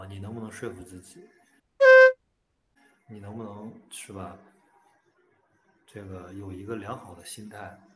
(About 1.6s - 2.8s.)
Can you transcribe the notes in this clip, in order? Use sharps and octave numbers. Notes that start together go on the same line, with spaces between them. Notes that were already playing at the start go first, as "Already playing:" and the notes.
C#5
C5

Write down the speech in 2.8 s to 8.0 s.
你能不能是吧？这个有一个良好的心态，